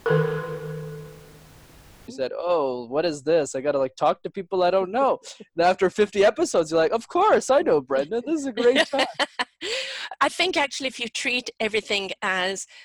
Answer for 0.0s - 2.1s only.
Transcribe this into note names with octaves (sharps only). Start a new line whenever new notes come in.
D#3 A4 A#4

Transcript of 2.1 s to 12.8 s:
you said, Oh, what is this? I got to like talk to people I don't know. and after 50 episodes, you're like, Of course, I know Brenda. This is a great time. I think actually, if you treat everything as